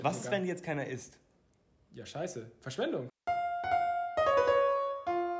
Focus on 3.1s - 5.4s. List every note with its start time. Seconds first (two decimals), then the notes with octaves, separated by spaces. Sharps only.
3.27 F5
3.64 F#5
3.71 F5
4.17 D#5
4.26 C#5
4.37 B4
4.48 C#5
5.07 F4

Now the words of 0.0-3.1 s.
Was ist, sogar. wenn jetzt keiner isst? Ja, scheiße. Verschwendung.